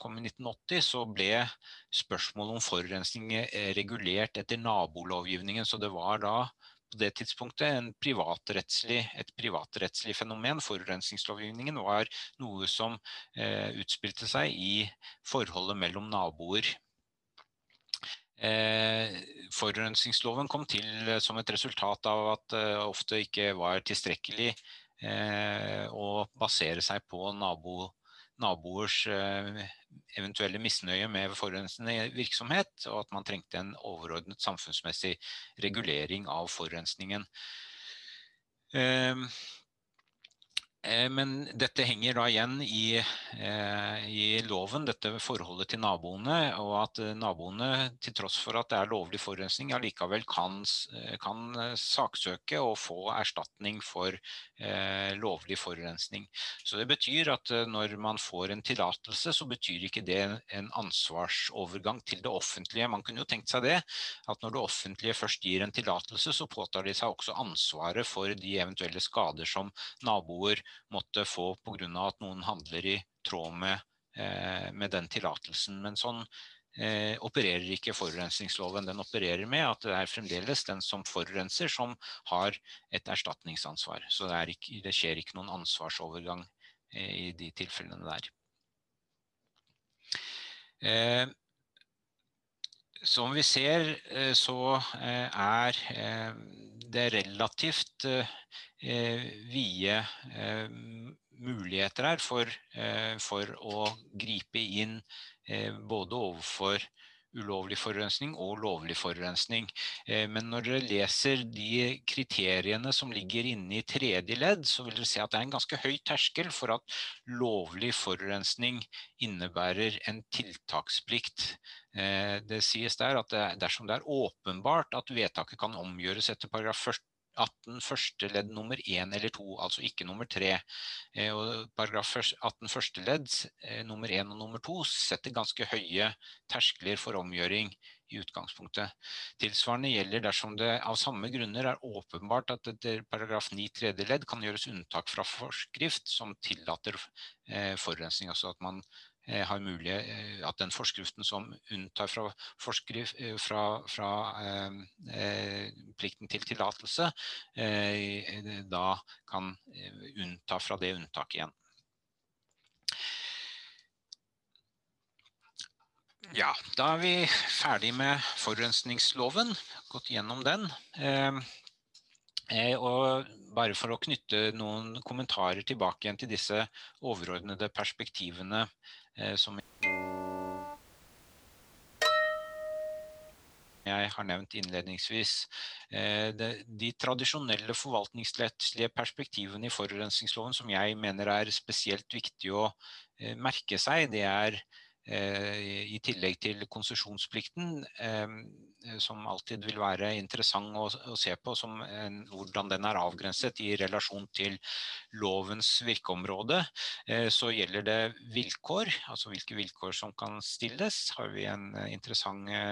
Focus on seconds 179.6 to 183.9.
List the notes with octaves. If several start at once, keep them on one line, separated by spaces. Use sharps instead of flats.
F#2 D4 C7 D#7
D#5 E6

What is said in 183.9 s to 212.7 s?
jeg har nevnt innledningsvis. Eh, de, tradisjonelle forvaltningsrettslige perspektivene i forurensningsloven som jeg mener er spesielt viktig å eh, merke seg, det er Eh, i tillegg til konsesjonsplikten, eh, som alltid vil være interessant å, se på som en, hvordan den er avgrenset i relasjon til lovens virkeområde, eh, så gjelder det vilkår, altså hvilke vilkår som kan stilles. Har vi en interessant